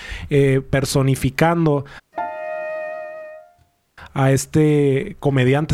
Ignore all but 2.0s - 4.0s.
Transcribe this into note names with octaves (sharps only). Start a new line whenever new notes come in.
D#5 F5 A5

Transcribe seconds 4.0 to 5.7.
a este comediante.